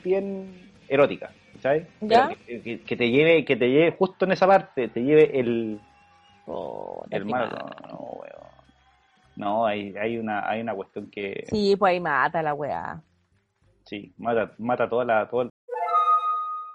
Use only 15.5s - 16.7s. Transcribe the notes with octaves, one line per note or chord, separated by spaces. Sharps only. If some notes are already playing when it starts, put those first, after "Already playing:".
B4
A5
F5
E6
D#6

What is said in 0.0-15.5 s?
bien erótica, ¿sabes? ¿Ya? Que, que te lleve, que te lleve justo en esa parte, te lleve el, Oh, el qué mal. mal. No, no, weón. No, hay, hay una, hay una cuestión que Sí, pues ahí mata la weá. Sí, mata, mata toda la, toda-